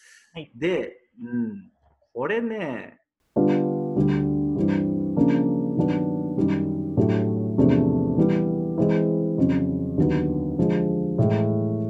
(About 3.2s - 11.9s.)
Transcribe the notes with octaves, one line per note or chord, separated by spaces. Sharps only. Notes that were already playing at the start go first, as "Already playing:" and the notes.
D3 G3 B3 D4 F4
D2 D3 G3
G2 E3 G3 C4
C#3 F3 A#3 D4
G2 D#3 F#3 B3 D4
F#2 D#3 G3
A2 F#3 A3 D4 G4
E2 C3 F3 A3 D4
E3 G3 B3
E3 G#3 C4 E4
F2 C#3 F#3
D#2 D3 F#3 B3 D#4
D3 F3 G#3
A2 E3 G#3